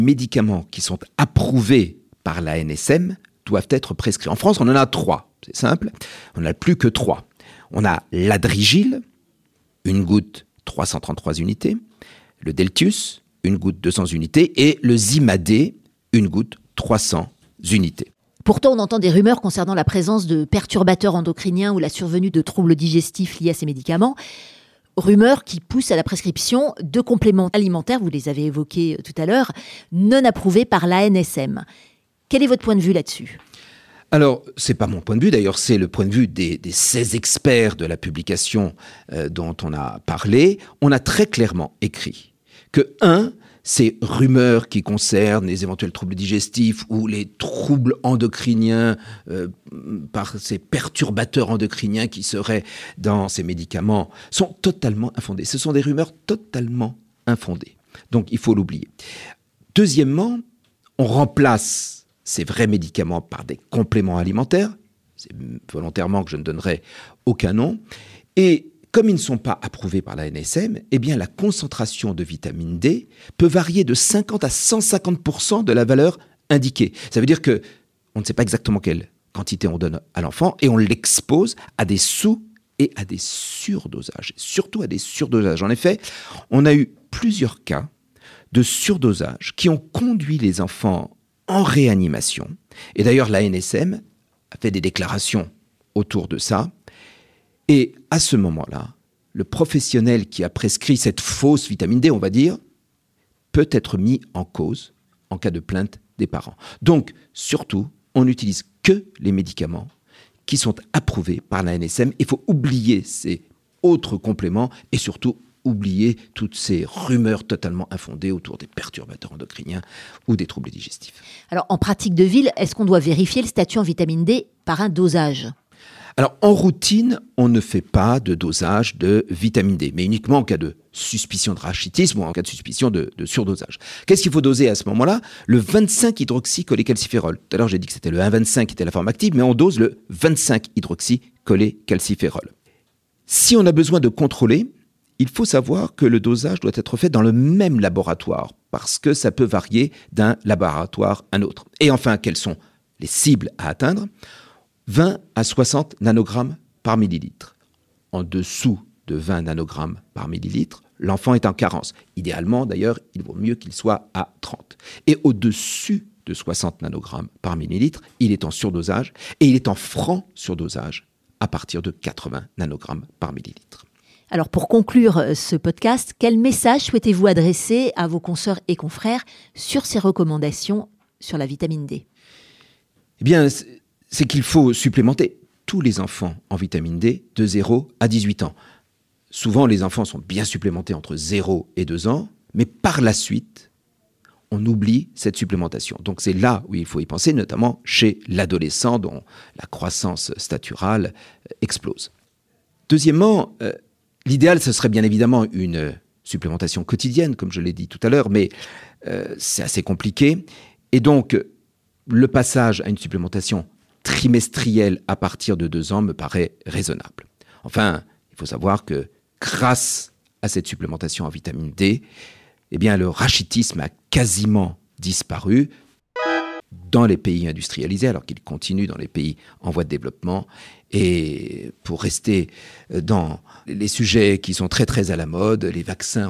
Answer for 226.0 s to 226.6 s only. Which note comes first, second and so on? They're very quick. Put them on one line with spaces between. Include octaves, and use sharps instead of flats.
B4 D#5 G#5 E4 G5